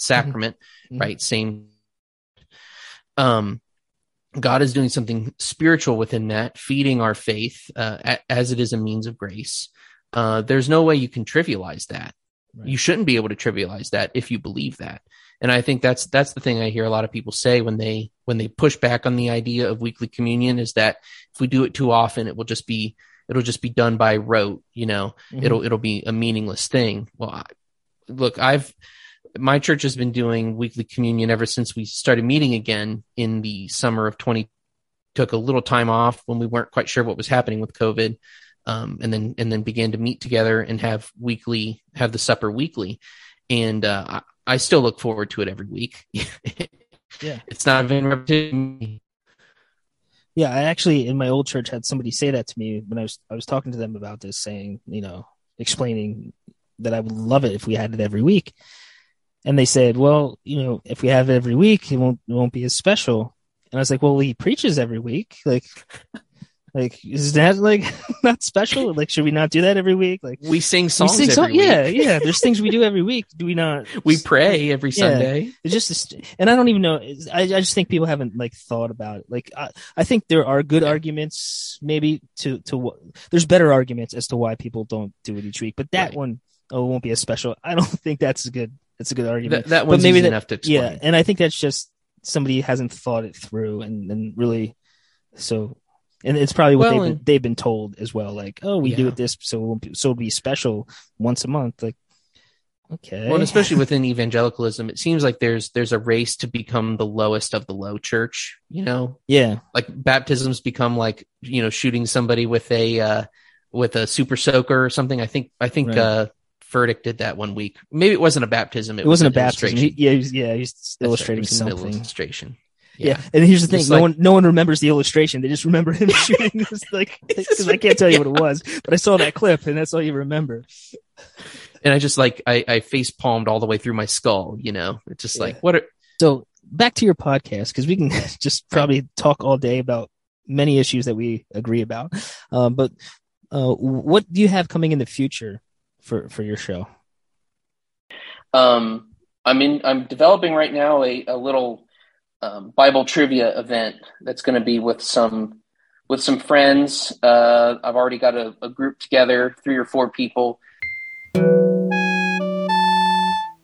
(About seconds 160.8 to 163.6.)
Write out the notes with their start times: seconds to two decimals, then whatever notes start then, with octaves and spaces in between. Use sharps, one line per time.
160.82 C7
161.35 E3 F#3
161.91 G#5
162.40 D5
162.69 A5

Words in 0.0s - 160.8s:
sacrament, mm-hmm. right? Same. Um, God is doing something spiritual within that, feeding our faith uh, as it is a means of grace. Uh, there's no way you can trivialize that. Right. You shouldn't be able to trivialize that if you believe that. And I think that's that's the thing I hear a lot of people say when they when they push back on the idea of weekly communion is that if we do it too often, it will just be it'll just be done by rote. You know, mm-hmm. it'll it'll be a meaningless thing. Well, I, look, I've my church has been doing weekly communion ever since we started meeting again in the summer of 20 took a little time off when we weren't quite sure what was happening with covid um, and then and then began to meet together and have weekly have the supper weekly and uh, I, I, still look forward to it every week yeah it's not been repetitive yeah i actually in my old church had somebody say that to me when i was i was talking to them about this saying you know explaining that i would love it if we had it every week and they said, well, you know, if we have it every week, it won't it won't be as special. And I was like, well, he preaches every week. Like, like is that like not special? Like, should we not do that every week? Like, we sing songs. We sing songs. Yeah, yeah. There's things we do every week. Do we not? We pray every yeah. Sunday. It's just, and I don't even know. I, I just think people haven't like thought about it. Like, I, I think there are good arguments, maybe to to. There's better arguments as to why people don't do it each week, but that right. one, oh, it won't be as special. I don't think that's a good that's a good argument. That, that one's maybe easy that, enough to explain. Yeah, and I think that's just somebody hasn't thought it through and, and really so and it's probably what well, they've, been, they've been told as well like oh we yeah. do it this so so it'll be special once a month like okay well and especially within evangelicalism it seems like there's there's a race to become the lowest of the low church you know yeah like baptisms become like you know shooting somebody with a uh with a super soaker or something i think i think right. uh Furtick did that one week. Maybe it wasn't a baptism. It, it wasn't a baptism. He, yeah, he yeah, he's illustrating right. something. Illustration. Yeah. yeah. and here's the thing: no one, no one remembers the illustration. They just remember him shooting this, like, because I can't tell you what it was, but I saw that clip, and that's all you remember. And I just like I, I face palmed all the way through my skull. You know, it's just yeah. like what are so back to your podcast because we can just probably talk all day about many issues that we agree about. Um, but uh, what do you have coming in the future for for your show? Um, I'm in. I'm developing right now a, a little um, Bible trivia event that's going to be with some with some friends. Uh, I've already got a, a, group together, three or four people,